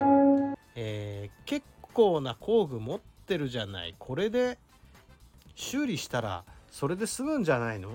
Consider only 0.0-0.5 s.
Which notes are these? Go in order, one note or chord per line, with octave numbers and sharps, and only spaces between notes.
C#4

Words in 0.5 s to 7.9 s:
え、結構な工具持ってるじゃない。これで修理したらそれで済むんじゃないの？